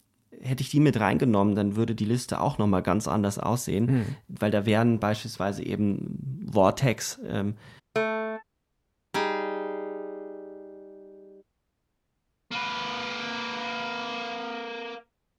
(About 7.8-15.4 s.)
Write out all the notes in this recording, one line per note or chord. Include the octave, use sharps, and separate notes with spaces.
A3
G3 D#4 G#4
A#3 B4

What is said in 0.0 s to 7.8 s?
hätte ich die mit reingenommen, dann würde die Liste auch nochmal ganz anders aussehen, mhm. weil da wären beispielsweise eben Vortex ähm,